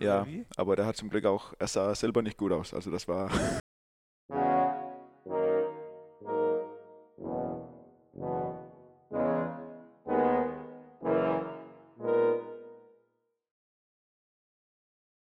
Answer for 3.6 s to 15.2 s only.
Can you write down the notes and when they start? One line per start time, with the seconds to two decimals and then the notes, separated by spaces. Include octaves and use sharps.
4.30 E2 C#3 G#3 C#4 F#4
5.26 F#2 D#3 A#3 D#4 A#4
6.22 G#2 F#3 A#3 D#4 A#4
7.18 F#1 E2 B2
8.14 F#1 E2 B2
9.10 E2 C#3 G#3
10.07 D#2 D#3 G#3 B3
11.02 F#1 F#2 E3 A#3
11.99 A#2 G#3 B3 D#4 A#4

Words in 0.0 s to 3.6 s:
Ja, aber der hat zum Glück auch, er sah selber nicht gut aus. Also das war,